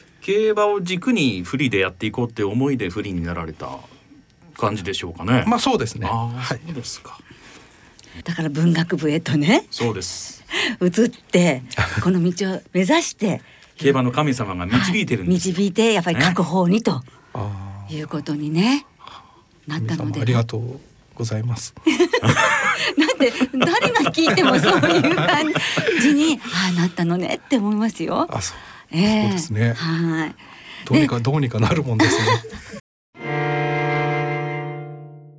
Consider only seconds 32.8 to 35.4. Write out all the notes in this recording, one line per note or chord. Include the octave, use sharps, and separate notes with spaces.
D3 D#3 F4